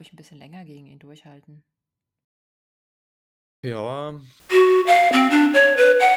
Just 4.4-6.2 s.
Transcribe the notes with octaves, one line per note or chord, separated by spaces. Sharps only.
F#4
F5
C4
D4
C#5
B4
F#5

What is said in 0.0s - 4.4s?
ich, ein bisschen länger gegen ihn durchhalten. Ja,